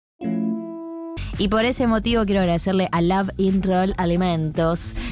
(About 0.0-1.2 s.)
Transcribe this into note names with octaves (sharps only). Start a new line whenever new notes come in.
F3 A3 C#4 E4 F4